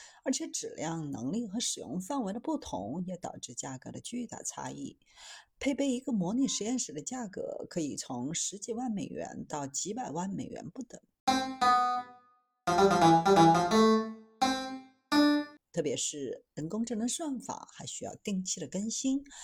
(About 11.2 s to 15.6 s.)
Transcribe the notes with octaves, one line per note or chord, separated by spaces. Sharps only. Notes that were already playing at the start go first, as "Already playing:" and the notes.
C4
B3
F3
G3
F3
E3
G3
E3
F3
A3
C4
D4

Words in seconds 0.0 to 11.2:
而且质量、能力和使用范围的不同也导致价格的巨大差异。配备一个模拟实验室的价格可以从十几万美元到几百万美元不等。